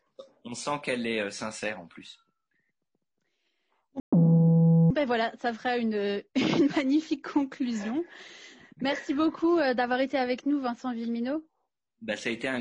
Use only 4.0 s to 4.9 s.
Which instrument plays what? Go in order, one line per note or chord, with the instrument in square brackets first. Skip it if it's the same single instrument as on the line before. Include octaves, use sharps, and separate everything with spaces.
[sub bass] E3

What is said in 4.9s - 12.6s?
ben voilà, ça fera une, une magnifique conclusion. Merci beaucoup d'avoir été avec nous, Vincent Villemino. Ben, ça a été un